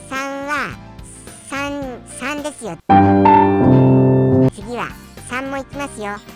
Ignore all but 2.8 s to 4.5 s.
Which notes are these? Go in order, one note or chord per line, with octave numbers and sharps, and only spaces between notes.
G2 G3 G5
A5
F2 C3 G3
C3